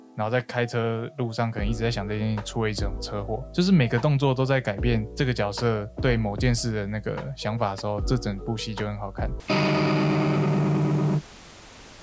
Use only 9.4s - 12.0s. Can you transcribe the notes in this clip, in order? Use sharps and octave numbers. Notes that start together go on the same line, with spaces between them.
D3 D#3 F#3 G3 D#4